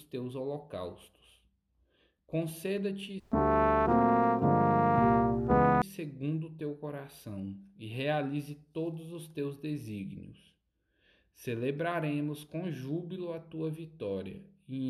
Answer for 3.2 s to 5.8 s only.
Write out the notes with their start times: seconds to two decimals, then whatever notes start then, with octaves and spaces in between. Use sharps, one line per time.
3.33 D2 D3 G3 A3
3.87 A#2 F#3 A3 A#3 C4
4.41 G2 D3 F3 G#3 A#3
4.95 C2 A#2 G3
5.49 C#2 C#3 E3 G#3 B3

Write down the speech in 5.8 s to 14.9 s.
segundo o teu coração e realize todos os teus desígnios. Celebraremos com júbilo a tua vitória e